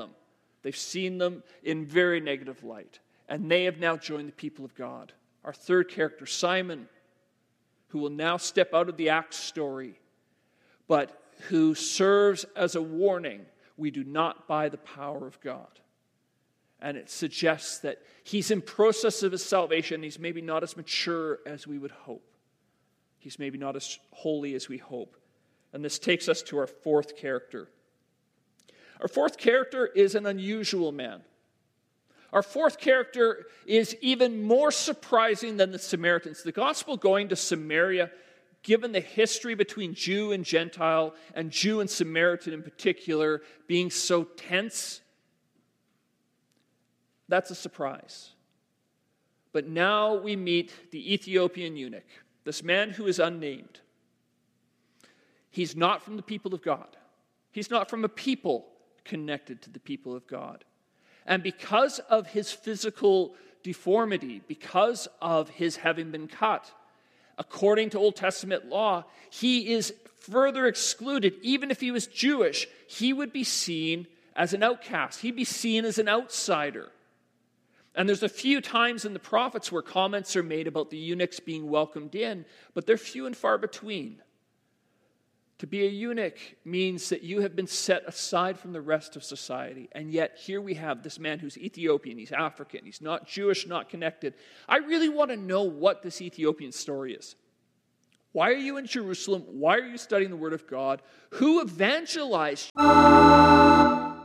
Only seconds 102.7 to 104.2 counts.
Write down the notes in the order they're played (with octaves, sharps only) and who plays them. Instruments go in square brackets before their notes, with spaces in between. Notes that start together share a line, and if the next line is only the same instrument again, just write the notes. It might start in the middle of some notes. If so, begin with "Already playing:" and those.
[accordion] E2 D4 E6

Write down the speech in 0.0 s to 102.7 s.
them, they've seen them in very negative light, and they have now joined the people of God. Our third character, Simon, who will now step out of the Acts story, but who serves as a warning we do not buy the power of God. And it suggests that he's in process of his salvation. He's maybe not as mature as we would hope. He's maybe not as holy as we hope. And this takes us to our fourth character. Our fourth character is an unusual man. Our fourth character is even more surprising than the Samaritans. The gospel going to Samaria, given the history between Jew and Gentile, and Jew and Samaritan in particular, being so tense, that's a surprise. But now we meet the Ethiopian eunuch, this man who is unnamed. He's not from the people of God, he's not from a people connected to the people of God. And because of his physical deformity, because of his having been cut, according to Old Testament law, he is further excluded. Even if he was Jewish, he would be seen as an outcast, he'd be seen as an outsider. And there's a few times in the prophets where comments are made about the eunuchs being welcomed in, but they're few and far between. To be a eunuch means that you have been set aside from the rest of society. And yet, here we have this man who's Ethiopian, he's African, he's not Jewish, not connected. I really want to know what this Ethiopian story is. Why are you in Jerusalem? Why are you studying the Word of God? Who evangelized